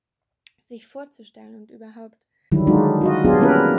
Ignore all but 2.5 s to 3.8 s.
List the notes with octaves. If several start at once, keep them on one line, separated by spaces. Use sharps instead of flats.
D3 D#3 F#3 G3 E4
F#3 G#3 D4 D#4 F4 F#4
F4 F#4 D#5
F#3 B3 D4 F4 G4 G#4
G3 A#3 C#4 E4 A#4 B4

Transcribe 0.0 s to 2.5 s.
sich vorzustellen und überhaupt